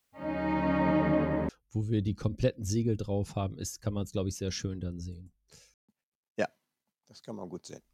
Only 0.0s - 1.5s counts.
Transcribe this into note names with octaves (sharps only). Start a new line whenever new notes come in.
D#2 D3 F#3 C#4 D#4